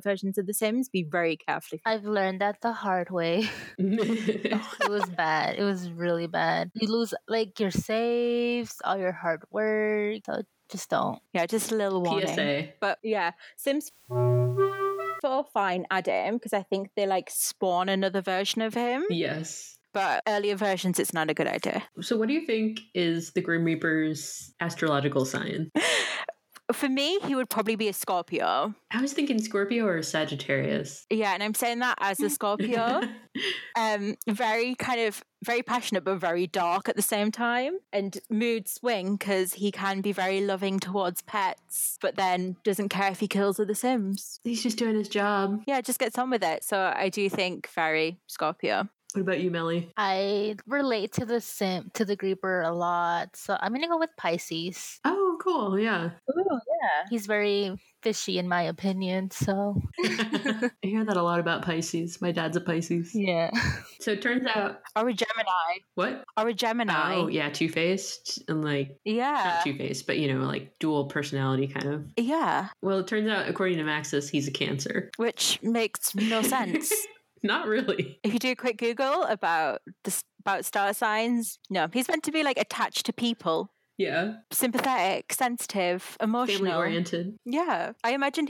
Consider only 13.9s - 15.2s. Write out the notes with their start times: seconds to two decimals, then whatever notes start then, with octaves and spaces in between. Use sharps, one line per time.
14.10 B2
14.57 G4
14.99 E5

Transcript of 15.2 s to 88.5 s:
4, fine, add him because I think they like spawn another version of him. Yes. But earlier versions, it's not a good idea. So what do you think is the Grim Reaper's astrological sign? For me, he would probably be a Scorpio. I was thinking Scorpio or Sagittarius. Yeah, and I'm saying that as a Scorpio. um, very kind of very passionate, but very dark at the same time, and mood swing because he can be very loving towards pets, but then doesn't care if he kills other Sims. He's just doing his job. Yeah, just gets on with it. So I do think very Scorpio. What about you, Melly? I relate to the simp to the Creeper a lot, so I'm gonna go with Pisces. Oh, cool. Yeah. Oh yeah. He's very fishy in my opinion, so I hear that a lot about Pisces. My dad's a Pisces. yeah. So it turns out, Or a Gemini. what? Or a Gemini. Oh, yeah, two faced and like, yeah. not two faced, but you know, like dual personality kind of. Yeah. Well, it turns out, according to Maxis, he's a Cancer. Which makes no sense. Not really. If you do a quick Google about the about star signs, no, he's meant to be like attached to people, Yeah. sympathetic, sensitive, Family oriented. Yeah, I imagined